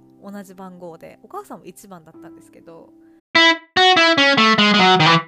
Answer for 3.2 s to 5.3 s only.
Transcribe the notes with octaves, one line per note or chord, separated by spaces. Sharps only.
E4
F#4
E4
C#4
A3
G#3
G#3
F#3
D#3
E3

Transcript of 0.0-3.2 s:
同じ番号でお母さんも1番だったんですけど